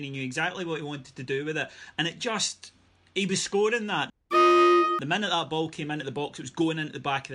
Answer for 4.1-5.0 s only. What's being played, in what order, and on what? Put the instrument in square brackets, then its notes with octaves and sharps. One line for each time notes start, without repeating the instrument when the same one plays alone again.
[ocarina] F4 [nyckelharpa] D#5